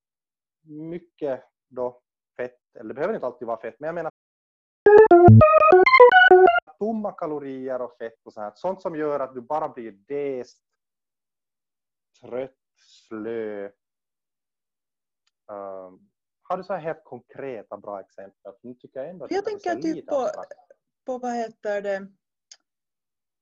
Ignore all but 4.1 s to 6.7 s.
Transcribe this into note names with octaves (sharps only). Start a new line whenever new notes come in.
G#4
A4
F4
A2
D#5
D#5
F#4
C6
B4
F#5
F#4
F5